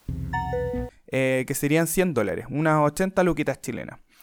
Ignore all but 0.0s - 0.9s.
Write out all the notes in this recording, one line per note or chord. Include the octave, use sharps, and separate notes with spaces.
B1 E2 C3
F#5 A#5 A6
B4
A#1 F2 B3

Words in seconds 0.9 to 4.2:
eh, que serían 100 dólares, unas 80 luquitas chilenas.